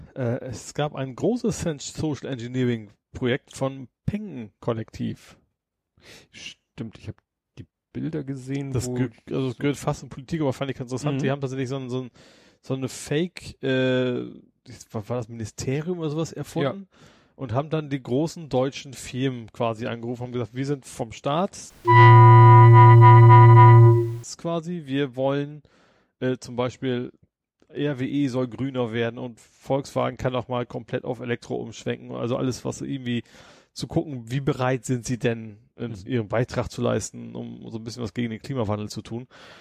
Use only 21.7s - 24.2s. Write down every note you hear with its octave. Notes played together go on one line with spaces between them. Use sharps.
A#2 B5